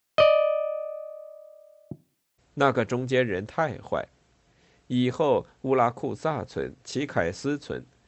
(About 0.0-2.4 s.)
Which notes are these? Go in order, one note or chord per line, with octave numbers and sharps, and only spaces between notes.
D5 D#5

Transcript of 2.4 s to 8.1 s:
那个中间人太坏。”以后，乌拉库萨村、奇凯斯村，